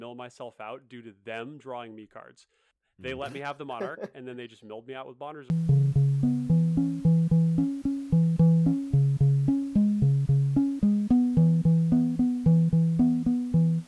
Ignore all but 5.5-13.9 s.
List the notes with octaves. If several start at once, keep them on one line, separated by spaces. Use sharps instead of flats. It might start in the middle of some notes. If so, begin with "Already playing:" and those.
Already playing: E3
C#3
C#3
B3
E3
C#4
E3
E3
C#4
C#4
E3
E3
C#4
C#3
C#3
C#4
G#3
C#3
C#3
C#4
G#3
B3
E3
E3
B3
B3
E3
E3
B3
B3
E3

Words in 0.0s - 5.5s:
mill myself out due to them drawing me cards. They let me have the Monarch, and then they just milled me out with Bonder's